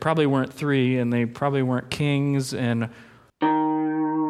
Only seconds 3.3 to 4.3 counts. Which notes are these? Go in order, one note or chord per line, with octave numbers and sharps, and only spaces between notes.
D#3